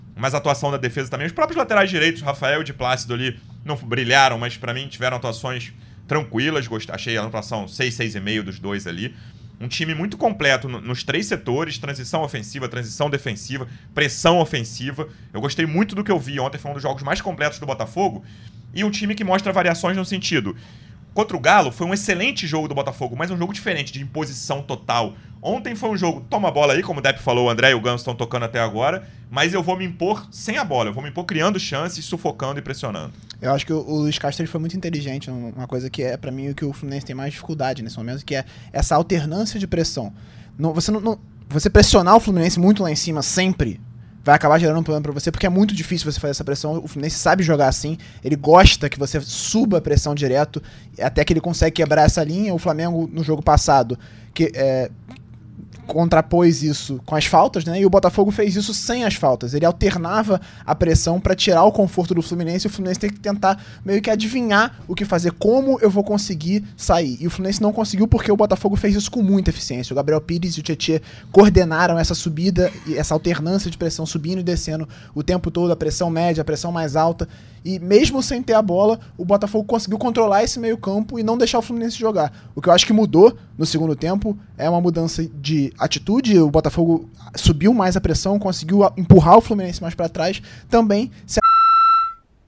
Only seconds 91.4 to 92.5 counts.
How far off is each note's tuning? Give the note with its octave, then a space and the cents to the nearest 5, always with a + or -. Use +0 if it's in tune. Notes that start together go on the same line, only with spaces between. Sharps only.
E6 +25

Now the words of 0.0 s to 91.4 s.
mas a atuação da defesa também. Os próprios laterais direitos, Rafael e de Plácido ali, não brilharam, mas para mim tiveram atuações tranquilas. Gostei, achei a atuação 6, 6,5 dos dois ali um time muito completo nos três setores: transição ofensiva, transição defensiva, pressão ofensiva. Eu gostei muito do que eu vi ontem, foi um dos jogos mais completos do Botafogo. E um time que mostra variações no sentido. Contra o Galo foi um excelente jogo do Botafogo, mas um jogo diferente, de imposição total. Ontem foi um jogo, toma a bola aí, como o Depp falou, o André e o Gans estão tocando até agora, mas eu vou me impor sem a bola, eu vou me impor criando chances, sufocando e pressionando. Eu acho que o, Luiz Castro foi muito inteligente, uma coisa que é, para mim, o que o Fluminense tem mais dificuldade nesse momento, que é essa alternância de pressão. Não, você não, não você pressionar o Fluminense muito lá em cima sempre vai acabar gerando um problema para você, porque é muito difícil você fazer essa pressão. O Fluminense sabe jogar assim, ele gosta que você suba a pressão direto, até que ele consegue quebrar essa linha. O Flamengo, no jogo passado, que é, contrapôs isso com as faltas, né? E o Botafogo fez isso sem as faltas. Ele alternava a pressão para tirar o conforto do Fluminense e o Fluminense tem que tentar meio que adivinhar o que fazer, como eu vou conseguir sair. E o Fluminense não conseguiu porque o Botafogo fez isso com muita eficiência. O Gabriel Pires e o Tietchan coordenaram essa subida e essa alternância de pressão subindo e descendo o tempo todo, a pressão média, a pressão mais alta. E mesmo sem ter a bola, o Botafogo conseguiu controlar esse meio-campo e não deixar o Fluminense jogar. O que eu acho que mudou no segundo tempo é uma mudança de atitude. O Botafogo subiu mais a pressão, conseguiu empurrar o Fluminense mais para trás, também se